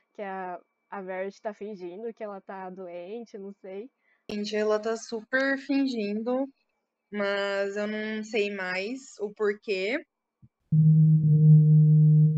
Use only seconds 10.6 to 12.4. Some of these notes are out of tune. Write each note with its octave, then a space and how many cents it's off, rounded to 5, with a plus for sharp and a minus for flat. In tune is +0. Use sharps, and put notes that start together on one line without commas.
D#3 +10
D#3 -25